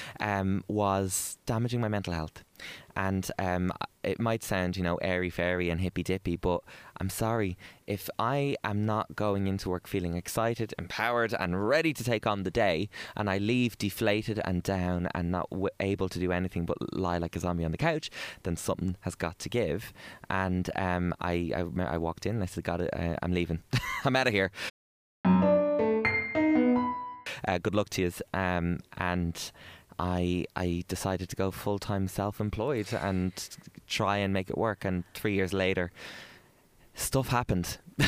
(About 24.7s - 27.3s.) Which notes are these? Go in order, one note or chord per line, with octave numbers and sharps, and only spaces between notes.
F#2
D4
A3
C7
D#4
B3
B5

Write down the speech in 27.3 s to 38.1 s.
Uh, good luck to you." Um, and I I decided to go full time self employed and try and make it work. And three years later, stuff happened.